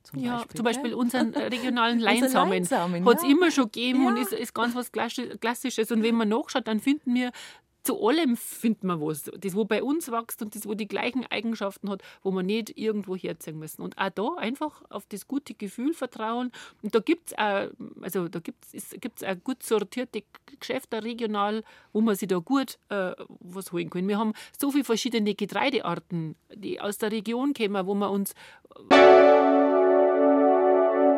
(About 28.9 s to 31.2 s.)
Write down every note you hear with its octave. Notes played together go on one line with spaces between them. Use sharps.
C#4 F#4 A4 D5 E5 F#5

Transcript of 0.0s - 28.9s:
Zum ja, Beispiel, zum Beispiel unseren äh, regionalen Leinsamen. Leinsamen Hat es ja. immer schon gegeben ja. und ist, ist ganz was Klassisches. Und wenn man nachschaut, dann finden wir zu allem findet man was. Das, wo bei uns wächst und das, wo die gleichen Eigenschaften hat, wo man nicht irgendwo herziehen müssen. Und auch da einfach auf das gute Gefühl vertrauen. Und da gibt es also da gibt's, gibt's auch gut sortierte Geschäfte regional, wo man sich da gut äh, was holen kann. Wir haben so viele verschiedene Getreidearten, die aus der Region kommen, wo wir uns,